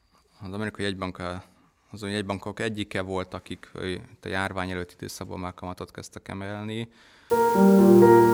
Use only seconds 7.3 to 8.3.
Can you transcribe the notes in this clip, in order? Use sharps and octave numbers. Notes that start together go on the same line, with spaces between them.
A#3
G3
A#2
A#3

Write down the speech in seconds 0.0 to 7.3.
az amerikai jegybank azon jegybankok egyike volt, akik a járvány előtti időszakban már kamatot kezdtek emelni.